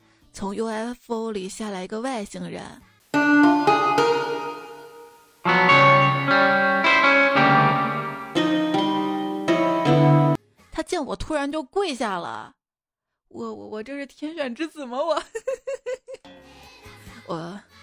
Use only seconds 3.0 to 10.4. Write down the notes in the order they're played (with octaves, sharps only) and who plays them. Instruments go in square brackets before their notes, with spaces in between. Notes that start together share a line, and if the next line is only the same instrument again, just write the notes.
[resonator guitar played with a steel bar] D4
F4
G#4
A#4
[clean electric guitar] F3 F#3 B3
C#3 G3 C#5
G3 C#4
E4 C5
C#4
D2 C#3 G3 A#3 G4
[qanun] F3 D#4 D#5
G3 C6
F3 E4 C#5 D#5
D3 B3 E4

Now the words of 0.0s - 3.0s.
从 UFO 里下来一个外星人，